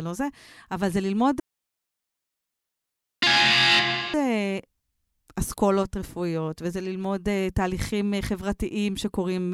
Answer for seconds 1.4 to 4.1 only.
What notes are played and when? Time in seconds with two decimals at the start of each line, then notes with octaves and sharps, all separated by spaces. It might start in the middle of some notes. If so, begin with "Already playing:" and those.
3.23 F4 G#5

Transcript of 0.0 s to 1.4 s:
לא זה, אבל זה ללמוד